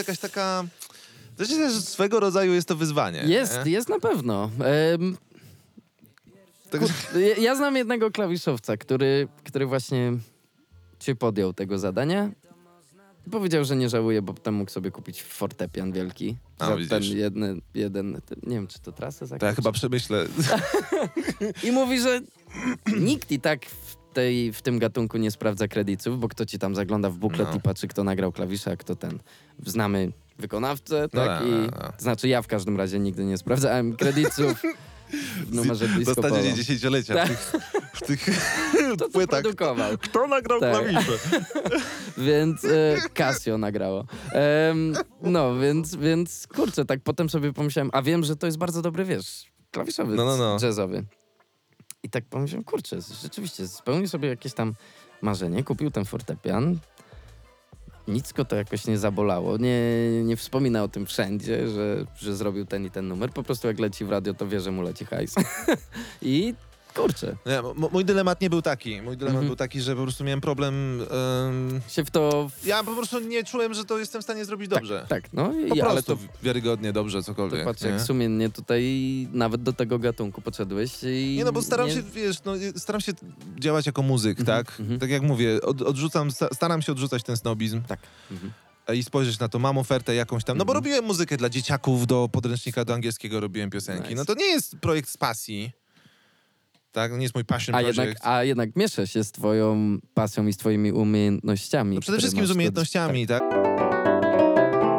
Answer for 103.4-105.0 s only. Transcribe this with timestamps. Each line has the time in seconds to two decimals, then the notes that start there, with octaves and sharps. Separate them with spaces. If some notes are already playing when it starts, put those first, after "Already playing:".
Already playing: B3 E4 G4
103.51 G2 B4
103.64 A4
103.78 F#3 B3 G4
103.92 F#4
104.05 G2 E4
104.22 E4
104.31 F#3 B3
104.39 D#4
104.56 C3 E4
104.73 G4
104.81 E3 A3 C4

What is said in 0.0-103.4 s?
jakaś taka... To jest że swego rodzaju jest to wyzwanie. Jest, nie? jest na pewno. Em, Tak, Ja, ja znam jednego klawiszowca, który, który właśnie się podjął tego zadania. Powiedział, że nie żałuje, bo potem mógł sobie kupić fortepian wielki. A, za widzisz. ten jeden, jeden, ten, nie wiem, czy to trasę to ja chyba przemyślę. I mówi, że nikt i tak w, tej, w tym gatunku nie sprawdza kredytów, bo kto ci tam zagląda w buklet No. i patrzy, kto nagrał klawisze, a kto ten. Znamy wykonawcę, No, tak? no, I no. znaczy ja w każdym razie nigdy nie sprawdzałem kredytów w numerze W Disco Polo. ostatnie dziesięciolecia Tak. w tych, w tych To co płytach. produkował. Kto nagrał Tak. klawisze? Więc e, Casio nagrało. Em, no, więc, więc kurczę, tak potem sobie pomyślałem, a wiem, że to jest bardzo dobry, wiesz, klawiszowy, No, no, no. jazzowy. I tak pomyślałem, kurczę, rzeczywiście, spełnił sobie jakieś tam marzenie, kupił ten fortepian. Nic go to jakoś nie zabolało. Nie, nie wspomina o tym wszędzie, że, że zrobił ten i ten numer. Po prostu jak leci w radio, to wie, że mu leci hajs. I kurczę, Nie, m- mój dylemat nie był taki. Mój dylemat Mhm. był taki, że po prostu miałem problem. em, się w to... Ja po prostu nie czułem, że to jestem w stanie zrobić dobrze. Tak, no Po i ale prostu to wiarygodnie, dobrze, To cokolwiek. patrz, nie? jak sumiennie tutaj nawet do tego gatunku podszedłeś i... Nie no, bo staram nie- się, wiesz, no, staram się działać jako muzyk, Mhm, tak? mhm. Tak jak mówię, od, odrzucam, sta- staram się odrzucać ten snobizm Tak. E, i spojrzeć na to, mam ofertę jakąś tam, no bo robiłem muzykę dla dzieciaków, do podręcznika do angielskiego robiłem piosenki. Nice. No to nie jest projekt z pasji, tak? No nie jest mój passion A project. jednak, a jednak miesza się z twoją pasją i z twoimi umiejętnościami. No przede wszystkim z do- umiejętnościami, tak?